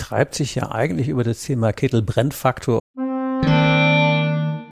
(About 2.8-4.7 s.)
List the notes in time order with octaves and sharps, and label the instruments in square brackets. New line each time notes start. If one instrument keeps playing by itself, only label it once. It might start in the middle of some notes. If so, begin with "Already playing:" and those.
[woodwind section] C4
[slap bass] D#3 A#3 [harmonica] D4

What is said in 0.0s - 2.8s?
treibt sich ja eigentlich über das Thema Kittel-Brennfaktor